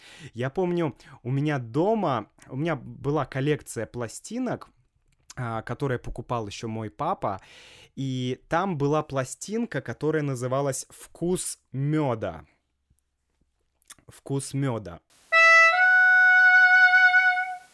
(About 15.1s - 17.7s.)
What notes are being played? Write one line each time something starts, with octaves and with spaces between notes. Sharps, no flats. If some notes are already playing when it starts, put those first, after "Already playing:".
E5
F#5